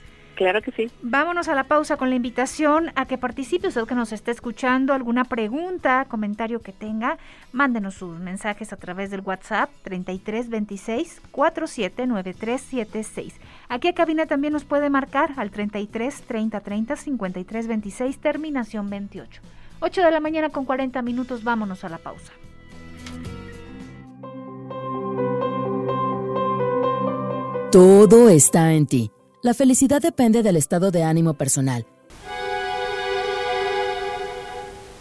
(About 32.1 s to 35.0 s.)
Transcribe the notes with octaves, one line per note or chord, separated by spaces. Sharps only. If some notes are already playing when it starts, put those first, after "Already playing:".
G4 G#4 B4 F#5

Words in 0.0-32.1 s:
Claro que sí. Vámonos a la pausa con la invitación a que participe usted que nos esté escuchando, alguna pregunta, comentario que tenga, mándenos sus mensajes a través del WhatsApp 3326 479376. Aquí a cabina también nos puede marcar al 33 30 30 53 26 terminación 28. 8 de la mañana con 40 minutos, vámonos a la pausa. Todo está en ti. La felicidad depende del estado de ánimo personal.